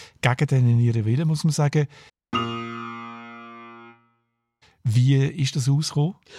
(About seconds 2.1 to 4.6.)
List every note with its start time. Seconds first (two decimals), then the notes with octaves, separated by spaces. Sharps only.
2.33 A#2 D#6 F7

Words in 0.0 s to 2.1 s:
Gegen denen ihre Willen, muss man sagen.